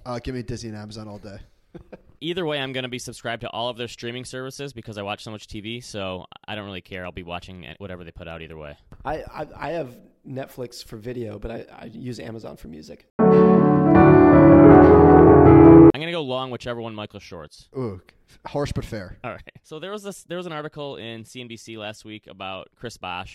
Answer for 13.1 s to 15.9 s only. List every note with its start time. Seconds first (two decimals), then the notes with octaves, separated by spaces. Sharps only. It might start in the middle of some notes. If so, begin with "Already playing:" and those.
13.19 D3 F#3 A3
13.38 D3
13.57 D3
13.76 D3
13.86 E4
13.95 D2 D4 F#4
14.14 D3
14.27 D4
14.32 D2 C#4 E4
14.52 D2
14.64 G#4
14.70 E1 D4 F#4
14.89 E3 E4 G#4
15.08 E3 F#4 A4
15.27 C#3 D4 F#4
15.45 C#3 E4 G#4
15.64 E3 E4 G#4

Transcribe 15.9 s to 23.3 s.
I'm going to go long whichever one Michael Shorts. Ooh, harsh but fair. All right. So there was this there was an article in CNBC last week about Chris Bosh,